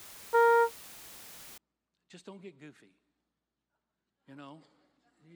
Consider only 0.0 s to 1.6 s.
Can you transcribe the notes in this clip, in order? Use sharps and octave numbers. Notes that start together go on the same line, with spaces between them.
A#4